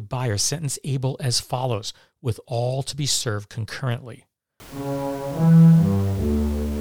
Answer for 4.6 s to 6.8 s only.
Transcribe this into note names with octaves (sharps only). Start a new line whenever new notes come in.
C#3
E3
G2
D2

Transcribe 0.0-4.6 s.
Beyer sentenced Abel as follows, with all to be served concurrently.